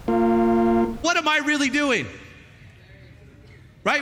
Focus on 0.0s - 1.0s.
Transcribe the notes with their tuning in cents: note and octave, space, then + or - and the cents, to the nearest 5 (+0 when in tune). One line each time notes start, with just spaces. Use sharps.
A#3 -30 F4 +0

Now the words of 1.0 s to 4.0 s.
What am I really doing? Right?